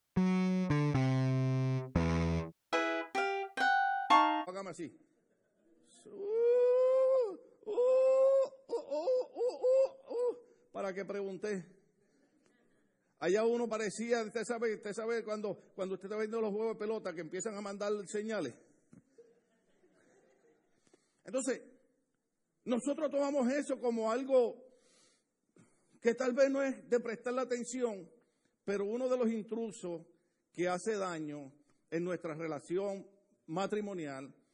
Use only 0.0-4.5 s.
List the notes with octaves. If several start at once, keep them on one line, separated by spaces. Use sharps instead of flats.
F#3
D3
C3
E2
E4 G#4 B4 E5
G4 F5
F#5 G5
D#4 F5 A5 C#6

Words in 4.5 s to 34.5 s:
hágame así. Uh, uh, para que pregunte. Allá uno parecía, usted sabe, usted sabe cuando, cuando usted está viendo los juegos de pelota que empiezan a mandar señales. Entonces, nosotros tomamos eso como algo que tal vez no es de prestar la atención, pero uno de los intrusos que hace daño en nuestra relación matrimonial,